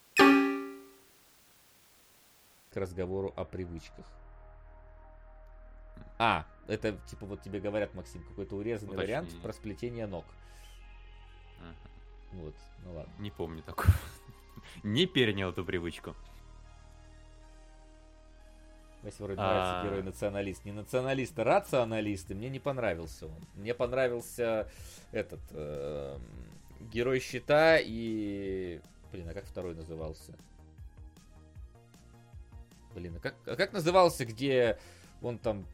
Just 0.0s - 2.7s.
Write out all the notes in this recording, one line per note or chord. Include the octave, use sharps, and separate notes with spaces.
C#4 G4 A6 D#7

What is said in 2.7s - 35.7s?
к разговору о привычках. А, это типа вот тебе говорят, Максим, какой-то урезанный Уточнение. вариант про сплетение ног. Ага. Вот, ну ладно. Не помню такого. Не перенял эту привычку. Вася вроде нравится герой националист. Не националист, а рационалист. И мне не понравился он. Мне понравился этот э, герой щита и. Блин, а как второй назывался? Блин, а как, а как назывался, где он там